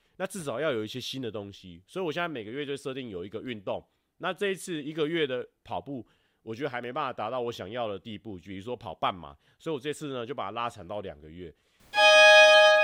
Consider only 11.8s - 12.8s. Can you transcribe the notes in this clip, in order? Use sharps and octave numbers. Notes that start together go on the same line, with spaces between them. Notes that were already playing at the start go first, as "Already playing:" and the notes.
D#5 G#5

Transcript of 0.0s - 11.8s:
那至少要有一些新的东西。所以我现在每个月就设定有一个运动。那这一次一个月的跑步。我觉得还没办法达到我想要的地步，比如说跑半马，所以我这次呢就把它拉长到两个月。